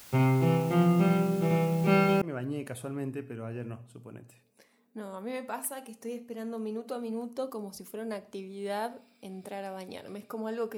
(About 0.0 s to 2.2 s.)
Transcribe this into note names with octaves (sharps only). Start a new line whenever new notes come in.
C3
E3
F3
G3
E3
G3